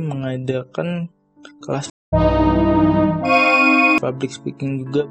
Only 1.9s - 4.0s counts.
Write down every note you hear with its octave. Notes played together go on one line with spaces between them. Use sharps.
B1 G2 E3 D#4
C4 D#4 F5 C#6 D#7